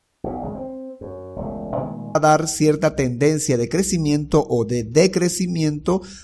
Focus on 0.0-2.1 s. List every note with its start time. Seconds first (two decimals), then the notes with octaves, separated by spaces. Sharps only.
0.24 B1 A#2
0.42 G#1 C#2 C#3 G#3
0.55 C4
1.01 F#2
1.36 E1 C#2 A3
1.77 A#2 D#3 G#3 A3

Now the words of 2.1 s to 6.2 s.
a dar cierta tendencia de crecimiento o de decrecimiento